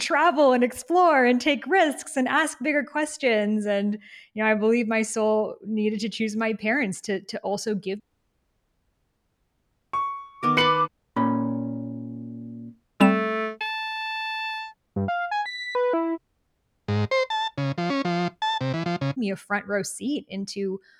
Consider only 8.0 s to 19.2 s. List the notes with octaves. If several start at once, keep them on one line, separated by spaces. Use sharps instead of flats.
C#6
D#3 B3 A#4 D6
B4 A5 B5 C6 C#7 F#7
A#2 C#4 B5
G3 A3 C4 E7
A5
G2
F5
G#5
B6
B4
E4
G#2
C5
A5
C#3
F3
C#4
F3
A5
C3
E3
F3
C#3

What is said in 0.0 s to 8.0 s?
travel and explore and take risks and ask bigger questions. And you know i believe my soul needed to choose my parents to to also give